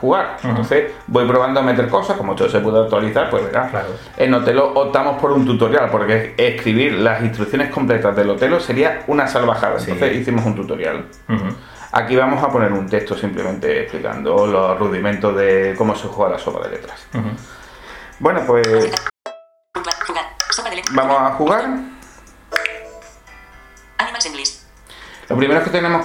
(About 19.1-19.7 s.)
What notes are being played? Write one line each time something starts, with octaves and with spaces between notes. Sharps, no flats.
E5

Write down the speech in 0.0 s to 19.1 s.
jugar. Entonces voy probando a meter cosas, como todo se puede actualizar, pues verás. Claro. En Otelo optamos por un tutorial, porque escribir las instrucciones completas del Otelo sería una salvajada. Sí. Entonces hicimos un tutorial. Aquí vamos a poner un texto simplemente explicando los rudimentos de cómo se juega la sopa de letras. Bueno, pues Acerca.